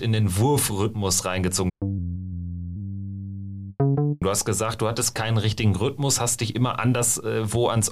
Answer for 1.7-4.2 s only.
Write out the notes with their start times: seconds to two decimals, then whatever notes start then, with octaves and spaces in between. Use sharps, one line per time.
1.82 G2
1.98 F2
2.16 F#2
2.32 F2
2.76 G#2
2.81 G2
3.80 C#3
3.97 D3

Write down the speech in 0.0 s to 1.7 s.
in den Wurfrhythmus reingezogen?